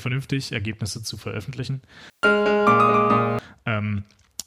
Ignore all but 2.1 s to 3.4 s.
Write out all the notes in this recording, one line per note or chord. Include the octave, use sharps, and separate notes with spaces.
G#3 F6
G#3
A#2 D6
D#6
G#3
D6
A#2 D#6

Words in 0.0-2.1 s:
vernünftig, Ergebnisse zu veröffentlichen.